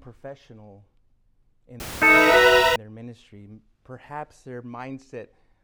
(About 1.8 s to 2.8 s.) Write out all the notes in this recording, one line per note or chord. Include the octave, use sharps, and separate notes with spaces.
D#4 A4 B4 E5 A#5
F#4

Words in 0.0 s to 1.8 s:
professional in